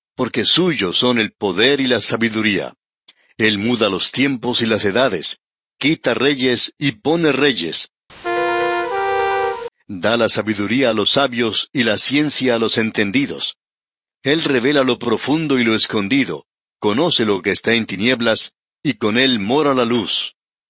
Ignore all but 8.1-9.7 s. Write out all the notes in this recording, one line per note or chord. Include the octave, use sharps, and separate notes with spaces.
F4 A#4
B4
A#4
B4
A#4
B4
G4 A#4
B4
A#4
B4
A#4